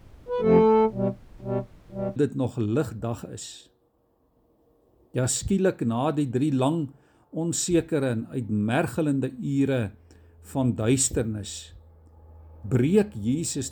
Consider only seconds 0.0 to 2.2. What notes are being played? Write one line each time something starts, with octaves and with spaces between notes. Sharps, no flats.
B4
F2 C3 F3 A3 A4
B2 G3
B2 G3
B2 G3